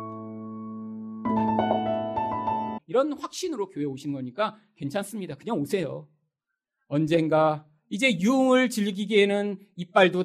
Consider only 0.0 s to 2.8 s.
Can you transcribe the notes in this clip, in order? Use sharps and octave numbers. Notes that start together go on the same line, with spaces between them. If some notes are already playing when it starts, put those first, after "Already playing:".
Already playing: A2 A3 C#6
A2 A3 B5
A5
A5
F#5
F#5
E5
A5
B5
A5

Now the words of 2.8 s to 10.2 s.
이런 확신으로 교회 에 오신 거니까 괜찮습니다. 그냥 오세요. 언젠가 이제 유흥을 즐기기에는 이빨도